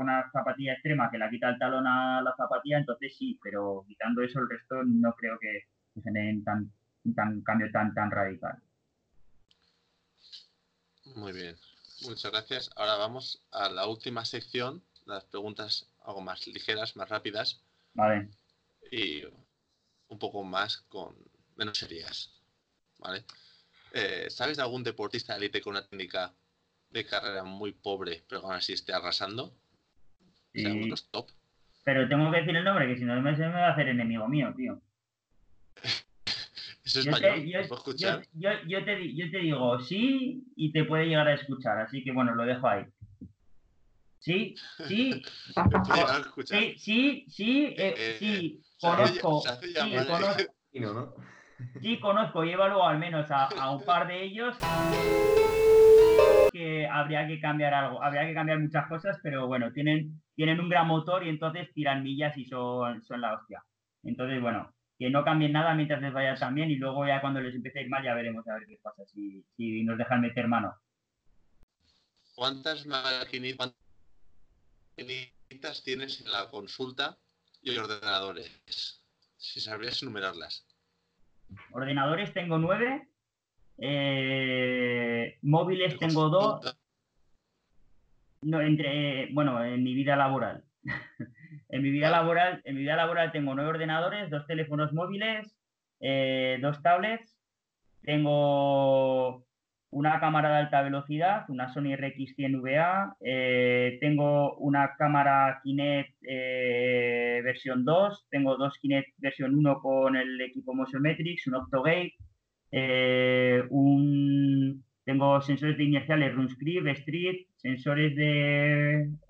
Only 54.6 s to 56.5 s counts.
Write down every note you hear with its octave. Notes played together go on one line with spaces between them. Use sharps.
E3 F#3 E4 F#4
G#4 A4 B4 C5
A4
E4 A#4
D#4 G#4 C5 D5